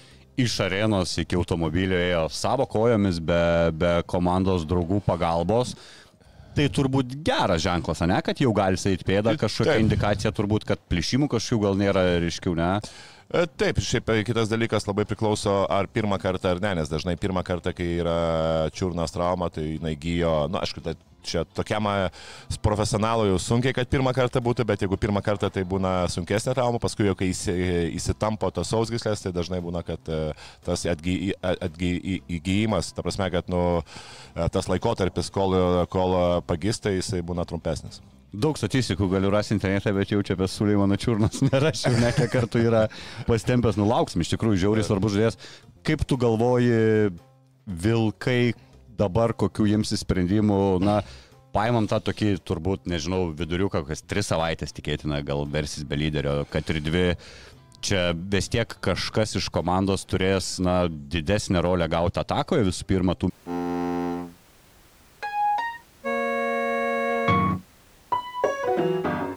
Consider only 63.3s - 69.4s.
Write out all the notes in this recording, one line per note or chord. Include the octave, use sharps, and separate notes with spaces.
F2
G#5
A#5
A#3 C#5
F#2 A2 D#3 C#6
B5
C#5
F#4 B4
E3 F#3 F4
G1 E2
F#2